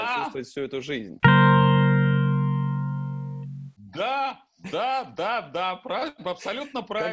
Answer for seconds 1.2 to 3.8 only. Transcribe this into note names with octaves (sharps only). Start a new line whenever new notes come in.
C#3 F#3 A#3 A#4 C5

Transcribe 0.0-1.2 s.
прочувствовать всю эту жизнь.